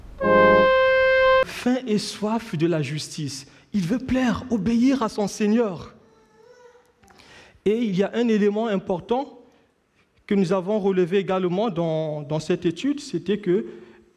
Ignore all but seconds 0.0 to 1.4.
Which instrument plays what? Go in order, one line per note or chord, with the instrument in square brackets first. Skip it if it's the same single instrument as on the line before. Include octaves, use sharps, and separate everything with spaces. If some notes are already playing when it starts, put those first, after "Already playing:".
[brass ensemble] G2 F3 G#3 C5